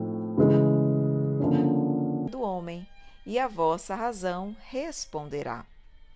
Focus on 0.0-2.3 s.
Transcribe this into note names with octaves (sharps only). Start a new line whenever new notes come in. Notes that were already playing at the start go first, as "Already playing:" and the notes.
Already playing: A2 F3 A3 C4 D#4
C#3 E3 G#3
D3 F3 A#3 C#4